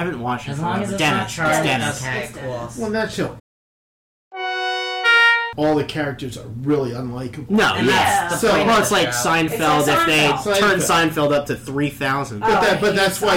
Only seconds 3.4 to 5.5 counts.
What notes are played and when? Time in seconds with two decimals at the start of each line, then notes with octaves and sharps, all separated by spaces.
4.34 F#4 B4 F#5
5.04 A#4